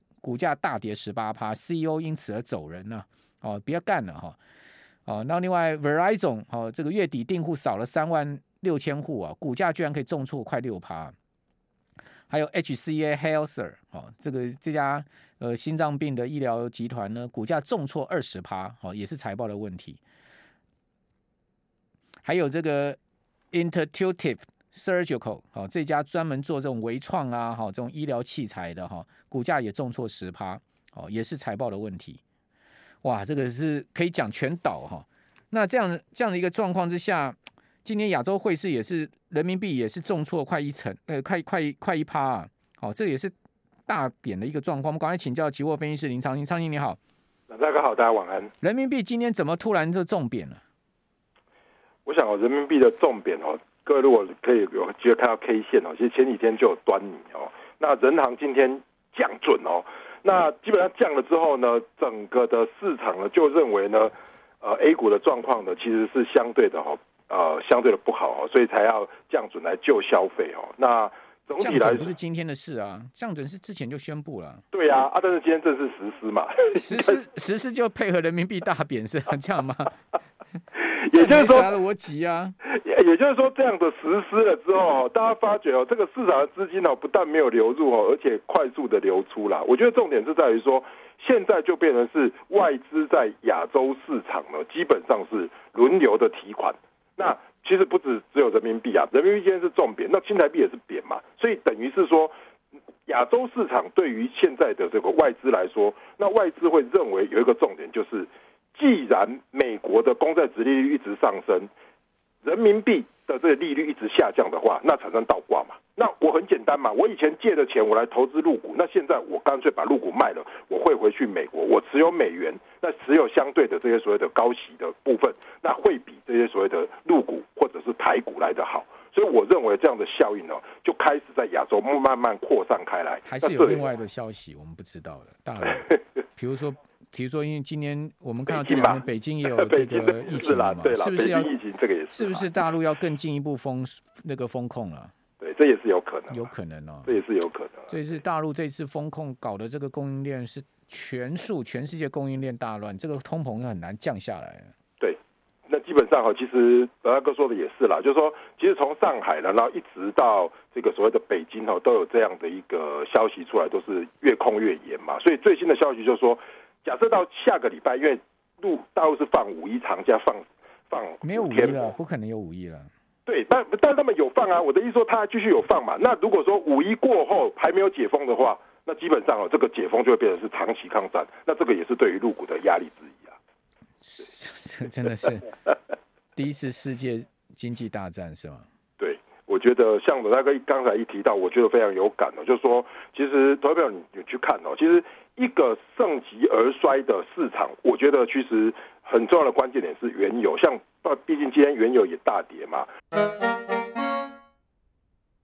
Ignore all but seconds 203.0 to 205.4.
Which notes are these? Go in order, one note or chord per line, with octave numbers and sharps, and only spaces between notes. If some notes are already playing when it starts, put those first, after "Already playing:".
E3 G#3
G3 A#3
G3 A#3
A#3 C#4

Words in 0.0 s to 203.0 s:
股价大跌十八趴，CEO 因此而走人呢，哦，不要干了，哈，哦，那另外 Verizon 哦，这个月底订户少了三万六千户啊，股价居然可以重挫快六趴。还有 HCA Healther 哦，这个这家 呃心脏病的医疗集团呢，股价重挫二十趴，哦，也是财报的问题。还有这个 Intuitive Surgical 好，这家专门做这种微创啊，哈，这种医疗器材的哈，股价也重挫十趴，哦，也是财报的问题。哇，这个是可以讲全倒哈。那这样这样的一个状况之下，今年亚洲汇市也是人民币也是重挫快一成，呃，快快快一趴啊。好，这也是大贬的一个状况。我们赶快请教期货分析师林昌兴，昌兴你好。大家好，大家晚安。人民币今天怎么突然就重贬了？我想哦，人民币的重贬哦。各位如果可以有机会看到 K 线哦，其实前几天就有端倪哦。那人行今天降准哦，那基本上降了之后呢，整个的市场呢就认为呢，呃，A 股的状况呢其实是相对的哈，呃，相对的不好哦，所以才要降准来救消费哦。那总体来说不是今天的事啊，降准是之前就宣布了。对啊，啊，但是今天正式实施嘛，实施 实施就配合人民币大贬是 这样吗？也就是说，逻辑啊，也就是说，这样的实施了之后，大家发觉哦，这个市场的资金哦，不但没有流入哦，而且快速的流出了。我觉得重点是在于说，现在就变成是外资在亚洲市场呢，基本上是轮流的提款。那其实不止只有人民币啊，人民币现在是重贬，那新台币也是贬嘛，所以等于是说，亚洲市场对于现在的这个外资来说，那外资会认为有一个重点就是。既然美国的公债殖利率一直上升，人民币的这个利率一直下降的话，那产生倒挂嘛？那我很简单嘛，我以前借的钱我来投资入股，那现在我干脆把入股卖了，我汇回去美国，我持有美元，那持有相对的这些所谓的高息的部分，那会比这些所谓的入股或者是台股来的好。所以我认为这样的效应呢，就开始在亚洲慢慢扩散开来。还是有另外的消息，我们不知道的。大陆，比如说。比如说，因为今年我们看到这两天北京也有 这个疫情嘛，是不是要疫情这个也是？是不是大陆要更进一步封那个封控了？对，这也是有可能，有可能哦，这也是有可能。所以是大陆这次封控搞的这个供应链是全数全世界供应链大乱，这个通膨很难降下来。对，那基本上哈，其实德大哥说的也是啦，就是说，其实从上海然后一直到这个所谓的北京哈，都有这样的一个消息出来，都是越控越严嘛。所以最新的消息就是说。假设到下个礼拜，因为陆大陆是放五一长假，放放没有五一了，不可能有五一了。对，但但他们有放啊。我的意思说，他还继续有放嘛。那如果说五一过后还没有解封的话，那基本上哦，这个解封就会变成是长期抗战。那这个也是对于陆股的压力之一啊。这真的是第一次世界经济大战是吗？对，我觉得像我大哥刚才一提到，我觉得非常有感哦，就是说，其实投票你你去看哦，其实。一个盛极而衰的市场，我觉得其实很重要的关键点是原油，像毕竟今天原油也大跌嘛。